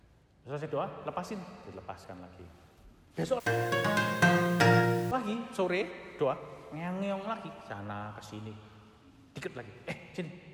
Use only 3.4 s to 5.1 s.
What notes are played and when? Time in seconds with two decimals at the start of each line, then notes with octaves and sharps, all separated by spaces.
3.46 A#2 C5
3.72 C#5
3.84 G#3
3.97 C5
4.22 F3 C5
4.60 A#2 A#4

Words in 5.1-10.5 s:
lagi, sore, doa, ngeong-ngeong lagi, sana ke sini. Dikit lagi, eh sini,